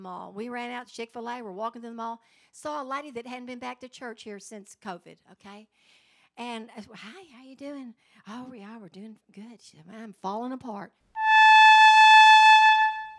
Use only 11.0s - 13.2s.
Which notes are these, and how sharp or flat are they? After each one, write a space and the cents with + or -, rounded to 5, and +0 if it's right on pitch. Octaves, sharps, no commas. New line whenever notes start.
A5 -20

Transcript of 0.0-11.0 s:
mall. We ran out to Chick fil A, we're walking to the mall, saw a lady that hadn't been back to church here since COVID, okay? And I said, hi, how you doing? Oh, yeah, we're doing good. She said, I'm falling apart.